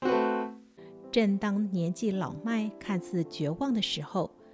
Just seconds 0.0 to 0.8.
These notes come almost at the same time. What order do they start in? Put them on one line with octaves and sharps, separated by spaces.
C4 F#4 B4 A3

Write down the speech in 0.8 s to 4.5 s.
正当年纪老迈、看似绝望的时候，